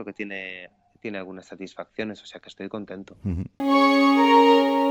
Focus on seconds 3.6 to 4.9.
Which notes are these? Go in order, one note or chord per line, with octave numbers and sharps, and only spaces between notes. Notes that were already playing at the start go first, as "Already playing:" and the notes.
Already playing: C#4 G#4
C#5 C#6
A#4 A#5